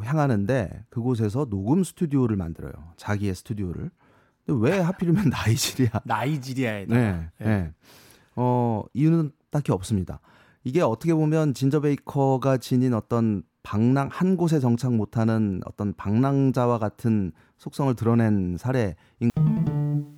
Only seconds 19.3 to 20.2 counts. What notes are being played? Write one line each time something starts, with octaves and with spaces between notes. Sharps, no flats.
D#3
A3
E3
D3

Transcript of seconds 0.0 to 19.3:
향하는데 그곳에서 녹음 스튜디오를 만들어요. 자기의 스튜디오를. 근데 왜 하필이면 나이지리아? 나이지리아에. 네. 네. 네. 어, 이유는 딱히 없습니다. 이게 어떻게 보면 진저 베이커가 지닌 어떤 방랑, 한 곳에 정착 못하는 어떤 방랑자와 같은 속성을 드러낸 사례인